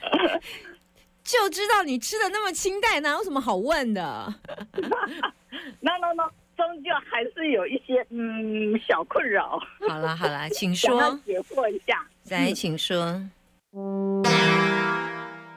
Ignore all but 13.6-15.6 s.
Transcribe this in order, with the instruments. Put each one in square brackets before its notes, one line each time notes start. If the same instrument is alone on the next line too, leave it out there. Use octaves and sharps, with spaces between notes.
[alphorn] G3
[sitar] E3 A#3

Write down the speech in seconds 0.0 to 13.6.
就知道你吃的那么清淡，哪有什么好问的？no no no，终究还是有一些嗯小困扰， 好了好了， 请说，解惑一下来，请说